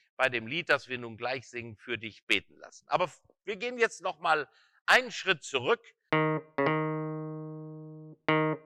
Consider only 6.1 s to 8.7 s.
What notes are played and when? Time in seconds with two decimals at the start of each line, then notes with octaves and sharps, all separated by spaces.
6.13 D#3
6.58 C#3
6.66 D#3
8.28 D#3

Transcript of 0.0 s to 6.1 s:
bei dem Lied, das wir nun gleich singen, für dich beten lassen. Aber wir gehen jetzt noch mal einen Schritt zurück,